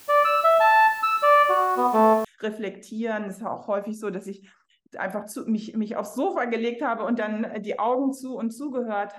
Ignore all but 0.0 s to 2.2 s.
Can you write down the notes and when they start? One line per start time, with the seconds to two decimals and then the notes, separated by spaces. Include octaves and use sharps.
0.09 D5
0.25 E6
0.44 E5
0.60 A5
1.03 E6
1.23 D5
1.49 F#4
1.77 B3
1.93 A3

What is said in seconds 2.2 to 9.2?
reflektieren. Es ist auch häufig so, dass ich einfach zu, mich, mich aufs Sofa gelegt habe und dann die Augen zu und zugehört